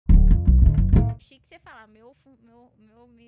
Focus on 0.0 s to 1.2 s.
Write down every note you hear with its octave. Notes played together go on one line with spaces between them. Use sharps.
D1 D3
F2
B1
A2 D3
F#1
A2 A#3